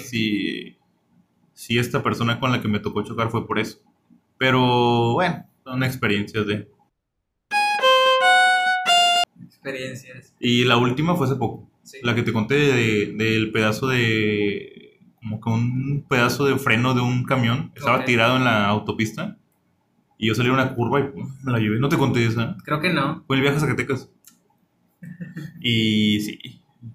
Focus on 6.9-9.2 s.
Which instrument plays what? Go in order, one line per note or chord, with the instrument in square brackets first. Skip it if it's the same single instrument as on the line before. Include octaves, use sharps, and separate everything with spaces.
[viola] G#5
C5
F#5
F5